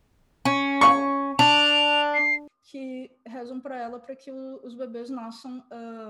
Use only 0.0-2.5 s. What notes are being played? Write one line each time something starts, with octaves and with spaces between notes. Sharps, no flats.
C#4
C#6
D4 F7
C7